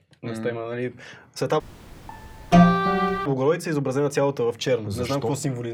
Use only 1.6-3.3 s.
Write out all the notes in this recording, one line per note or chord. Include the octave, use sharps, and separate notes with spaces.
A5
F3 D#4 E4 G4
F#3 G3 F#5